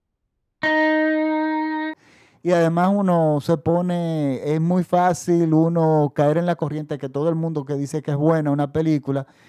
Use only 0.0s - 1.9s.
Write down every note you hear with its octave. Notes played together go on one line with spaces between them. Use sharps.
D#4